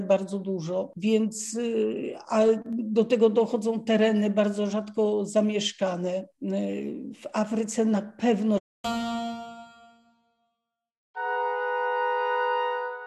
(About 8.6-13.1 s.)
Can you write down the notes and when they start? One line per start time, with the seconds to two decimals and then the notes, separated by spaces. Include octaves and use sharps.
8.85 A#3
11.17 G#4 B4 F#5 A#5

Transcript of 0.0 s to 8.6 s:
bardzo dużo, więc y, a do tego dochodzą tereny bardzo rzadko zamieszkane. Y, w Afryce na pewno